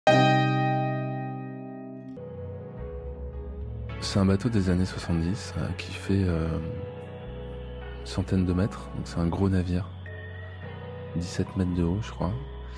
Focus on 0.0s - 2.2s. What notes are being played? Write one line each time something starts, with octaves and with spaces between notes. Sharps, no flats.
C3 G3 C4 D#4 D#5 G5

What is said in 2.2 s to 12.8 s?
C'est un bateau des années 70 euh, qui fait euh, une de mètres, donc c'est un gros navire, 17 mètres de haut je crois,